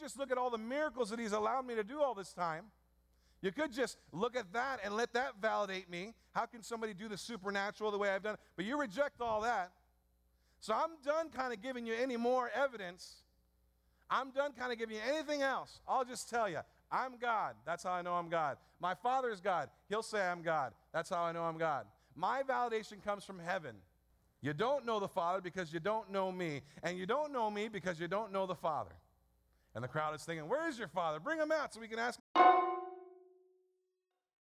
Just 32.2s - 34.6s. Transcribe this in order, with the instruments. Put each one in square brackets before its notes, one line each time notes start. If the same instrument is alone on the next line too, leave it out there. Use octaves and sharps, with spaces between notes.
[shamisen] F4 F#4 F#5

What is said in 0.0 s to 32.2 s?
just look at all the miracles that he's allowed me to do all this time. You could just look at that and let that validate me. How can somebody do the supernatural the way I've done? But you reject all that. So I'm done kind of giving you any more evidence. I'm done kind of giving you anything else. I'll just tell you, I'm God. That's how I know I'm God. My Father is God. He'll say I'm God. That's how I know I'm God. My validation comes from heaven. You don't know the Father because you don't know me. And you don't know me because you don't know the Father. And the crowd is thinking, Where is your Father? Bring him out so we can ask